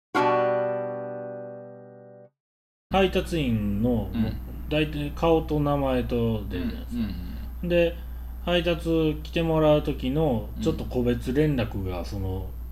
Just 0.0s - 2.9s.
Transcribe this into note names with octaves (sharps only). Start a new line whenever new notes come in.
B2 G3 D4 F4 F#4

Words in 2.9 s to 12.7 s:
配達員の、うん。大体顔と名前と出るやつ、うんうんで配達来てもらう時のちょっと個別連絡がその